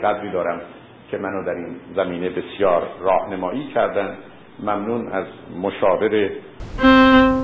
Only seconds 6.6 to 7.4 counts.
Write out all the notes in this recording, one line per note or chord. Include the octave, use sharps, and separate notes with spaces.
C4